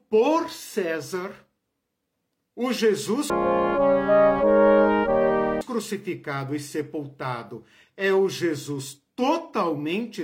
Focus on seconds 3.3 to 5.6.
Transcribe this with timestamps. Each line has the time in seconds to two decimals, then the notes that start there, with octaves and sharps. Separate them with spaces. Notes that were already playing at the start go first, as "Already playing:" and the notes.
Already playing: A#2 F3 G#3 C#4 F4
3.44 C5
3.76 C#3 G3 C#4 C#5
4.09 D#5
4.41 G#3 D#4 A#4 C#5
5.05 D#3 G3 A#3 D#4 G4 C#5